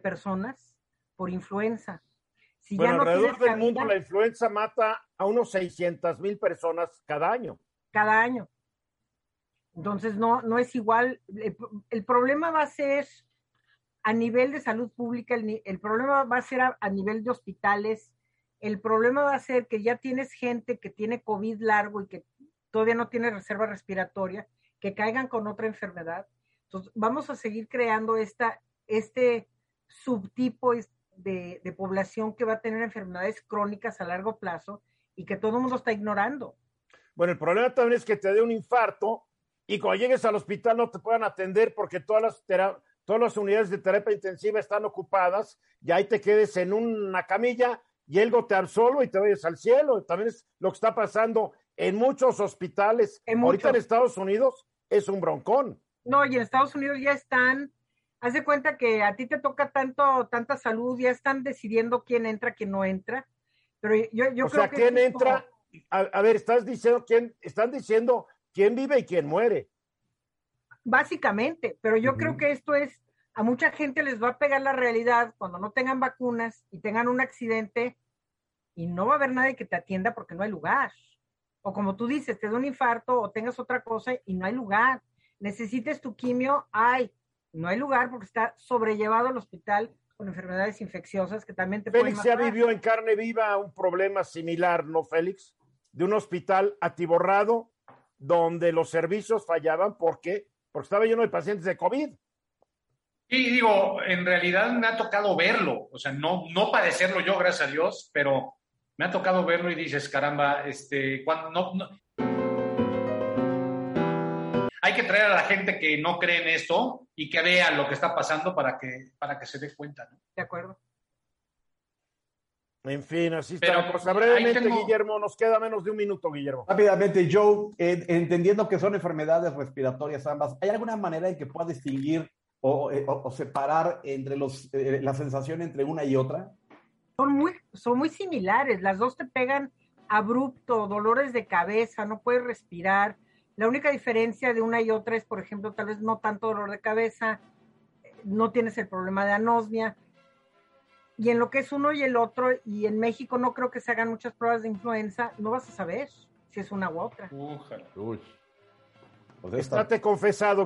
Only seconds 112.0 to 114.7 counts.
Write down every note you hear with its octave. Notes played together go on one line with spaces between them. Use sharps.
B2 F#3 A3 C4 A4
C5
C5
A2 F#3 C4 B4
C5
D#5
C5
C3 F#3 C4
E3 G3 B3
B2 G3 B4